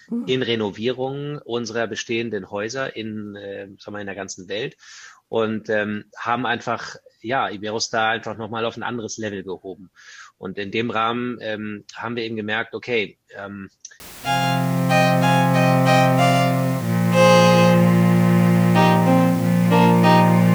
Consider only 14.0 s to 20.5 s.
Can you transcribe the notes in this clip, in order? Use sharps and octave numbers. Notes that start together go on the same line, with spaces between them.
C3 F3 F5 G#5
D#5 G5
F5 G#5
D#5 G5
D#5 G5
D5 F5
A#2 F3
G#4 C5
D#4 G4
C4
A#2 F3
A#3 D4
D#4 G4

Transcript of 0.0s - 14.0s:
in Renovierungen unserer bestehenden Häuser in, äh, sagen wir, in der ganzen Welt und ähm, haben einfach ja Iberostar einfach nochmal auf ein anderes Level gehoben. Und in dem Rahmen ähm, haben wir eben gemerkt, okay, ähm,